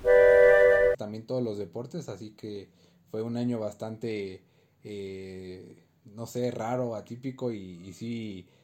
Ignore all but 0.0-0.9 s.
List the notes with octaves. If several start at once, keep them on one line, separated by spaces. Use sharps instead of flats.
G4 B4 D5 D#5